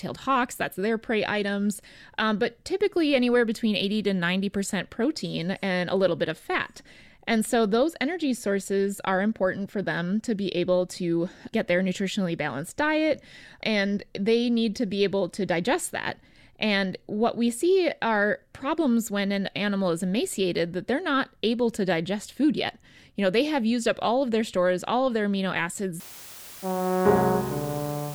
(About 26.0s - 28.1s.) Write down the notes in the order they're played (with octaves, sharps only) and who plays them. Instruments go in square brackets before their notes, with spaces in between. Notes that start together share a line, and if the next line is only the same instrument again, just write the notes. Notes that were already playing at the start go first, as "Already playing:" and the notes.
[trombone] F#3
[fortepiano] C2 G#3
[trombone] D3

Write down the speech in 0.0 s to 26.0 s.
tailed hawks. That's their prey items. Um, but typically anywhere between 80 to 90% protein and a little bit of fat. And so those energy sources are important for them to be able to get their nutritionally balanced diet, and they need to be able to digest that. And what we see are problems when an animal is emaciated that they're not able to digest food yet. You know, they have used up all of their stores, all of their amino acids,